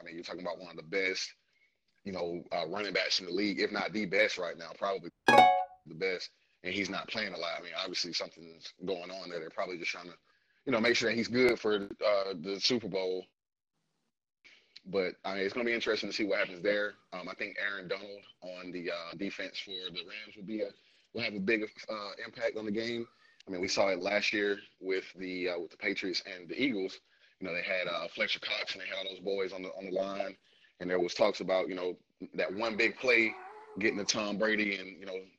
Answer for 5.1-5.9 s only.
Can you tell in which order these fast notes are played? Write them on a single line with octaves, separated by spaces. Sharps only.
G#5 C#5 F#5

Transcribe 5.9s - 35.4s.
the best. And he's not playing a lot. I mean, obviously something's going on there. They're probably just trying to, you know, make sure that he's good for uh, the Super Bowl. But I mean, it's going to be interesting to see what happens there. Um, I think Aaron Donald on the uh, defense for the Rams would be a will have a big uh, impact on the game. I mean, we saw it last year with the uh, with the Patriots and the Eagles. You know, they had uh, Fletcher Cox and they had all those boys on the on the line, and there was talks about you know that one big play getting to Tom Brady, and you know